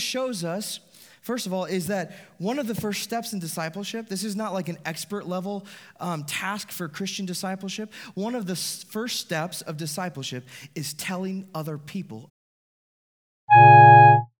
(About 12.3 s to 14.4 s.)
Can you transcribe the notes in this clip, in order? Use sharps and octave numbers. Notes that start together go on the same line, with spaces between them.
A#2 C#3 G#5